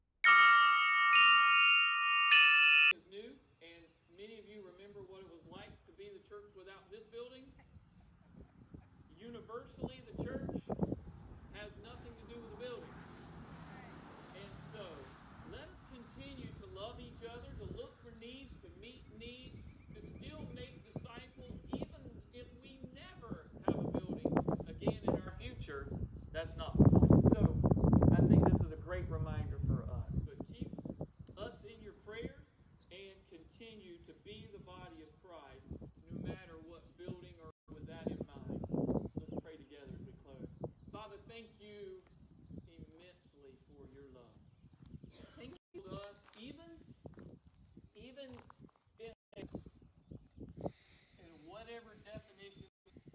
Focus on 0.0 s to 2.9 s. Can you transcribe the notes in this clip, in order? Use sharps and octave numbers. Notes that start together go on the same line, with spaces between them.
D6 D#6 F6 A#6 C#7
D#7 F7
A6 D#7 E7 F#7